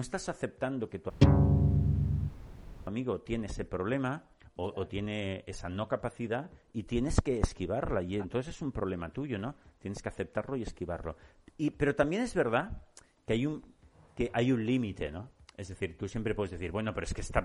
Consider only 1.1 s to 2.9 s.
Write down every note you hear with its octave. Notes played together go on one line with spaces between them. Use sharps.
D2 G2 C#3